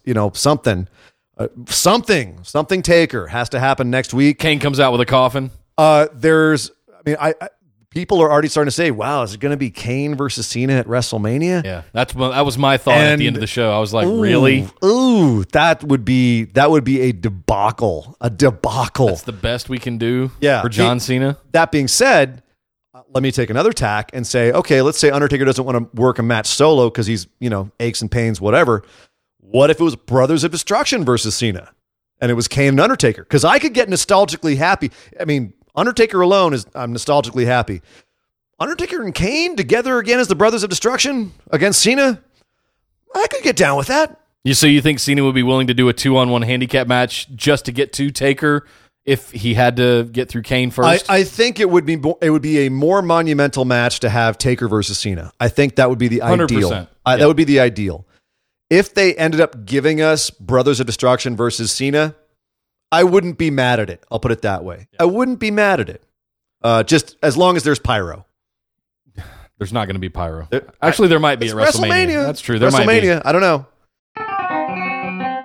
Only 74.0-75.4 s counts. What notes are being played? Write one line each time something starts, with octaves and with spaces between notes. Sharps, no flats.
A4
G4
F#4
C4 D#4
F#3
F#4
C4
F#3
C4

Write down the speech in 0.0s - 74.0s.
You know, something, uh, something, something. Taker has to happen next week. Kane comes out with a coffin. Uh, there's, I mean, I, I people are already starting to say, "Wow, is it going to be Kane versus Cena at WrestleMania?" Yeah, that's what- that was my thought at the end of the show. I was like, Ooh, really? Ooh, that would be that would be a debacle. A debacle. That's the best we can do Yeah. for John He- Cena. that being said, uh, let me take another tack and say, okay, let's say Undertaker doesn't want to work a match solo because he's, you know, aches and pains, whatever. What if it was Brothers of Destruction versus Cena? And it was Kane and Undertaker? Because I could get nostalgically happy. I mean, Undertaker alone is I'm nostalgically happy. Undertaker and Kane together again as the Brothers of Destruction against Cena? I could get down with that. You so you think Cena would be willing to do a two on one handicap match just to get to Taker if he had to get through Kane first? I think it would be it would be a more monumental match to have Taker versus Cena. I think that would be the 100%. ideal. That would be the ideal. If they ended up giving us Brothers of Destruction versus Cena, I wouldn't be mad at it. I'll put it that way. I wouldn't be mad at it. Uh, just as long as there's pyro. There's not going to be pyro. There- Actually, there might be at WrestleMania. That's true. There WrestleMania. might be. I don't know.